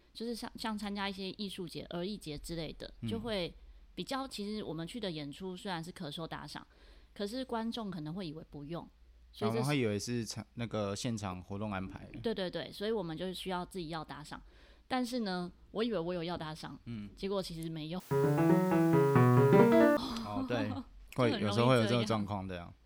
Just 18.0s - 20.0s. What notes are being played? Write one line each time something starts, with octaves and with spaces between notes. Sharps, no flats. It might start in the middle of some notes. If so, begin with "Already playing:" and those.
C#3
D3
E3
F#3
E3
C#3
B2
C#3
G3
A#3
E4
D4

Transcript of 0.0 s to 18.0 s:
就是像像参加一些艺术节、儿艺节之类的，就会比较。其实我们去的演出虽然是可收打赏，可是观众可能会以为不用，所以他会以为是场那个现场活动安排。对对对，所以我们就需要自己要打赏。但是呢，我以为我有要打赏，嗯，结果其实没有。